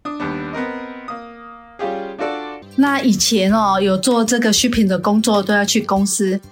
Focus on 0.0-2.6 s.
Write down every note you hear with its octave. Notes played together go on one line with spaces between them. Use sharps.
D4 D#6
D#2 G3 B3 D4
B3 C4 A#4 D#5
A#3 D#6
G3 C#4 F4 G4 G#4
D4 F4 F#4 A4 D5